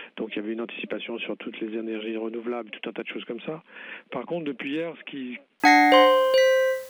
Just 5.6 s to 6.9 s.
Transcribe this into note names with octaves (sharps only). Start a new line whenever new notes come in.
D4 F#5 A#6 C7
C5 C6
C5 B6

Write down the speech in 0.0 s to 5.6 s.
Donc, il y avait une anticipation sur toutes les énergies renouvelables, tout un tas de choses comme ça. Par contre, depuis hier, ce qui